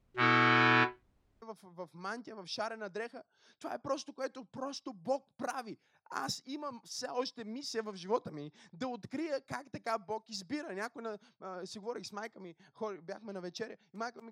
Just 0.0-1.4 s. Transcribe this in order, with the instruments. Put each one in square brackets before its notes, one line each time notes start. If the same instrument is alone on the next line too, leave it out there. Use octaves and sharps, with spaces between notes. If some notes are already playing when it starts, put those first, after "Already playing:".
[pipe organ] B2 B3 E4 A4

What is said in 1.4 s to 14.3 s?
в, в мантия, в шарена дреха. Това е просто което просто Бог прави. Аз имам все още мисия в живота ми да открия как така Бог избира. Някой на, а, си говорих с майка ми, хори, бяхме на вечеря и майка ми